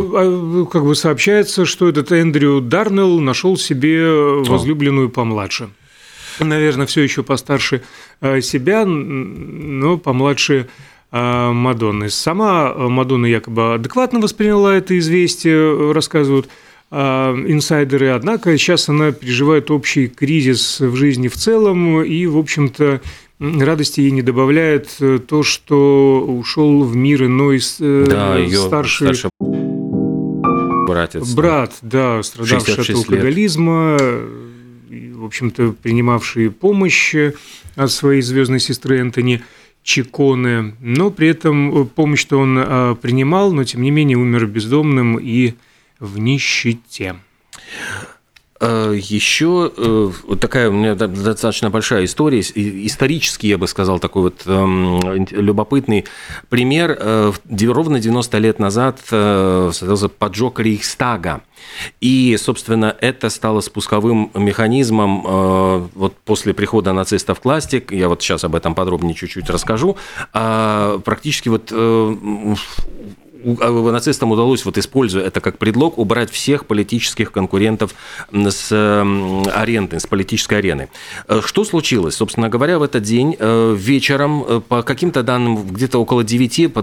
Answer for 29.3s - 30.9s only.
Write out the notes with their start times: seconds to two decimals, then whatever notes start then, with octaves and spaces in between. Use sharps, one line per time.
29.40 C3 D#3 G3
29.92 C3 D#3 G3
30.44 C3 F3 A#3 D6
30.70 C#6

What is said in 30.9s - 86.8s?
братец. брат, да, страдавший от 66 лет. алкоголизма, и, в общем-то, принимавший помощь от своей звездной сестры Энтони Чиконе, но при этом помощь-то он а, принимал, но тем не менее умер бездомным и в нищете. Еще э, вот такая у меня до- достаточно большая история, исторический, я бы сказал, такой вот эм, любопытный пример. Э, Ровно 90 лет назад э, состоялся поджог Рейхстага. И, собственно, это стало спусковым механизмом э, вот после прихода нацистов к власти. Я вот сейчас об этом подробнее чуть-чуть расскажу. А, Практически вот э, нацистам удалось, вот используя это как предлог, убрать всех политических конкурентов с м, арены, с политической арены. Э, Что случилось? Собственно говоря, в этот день э, вечером, э, по каким-то данным, где-то около 9, по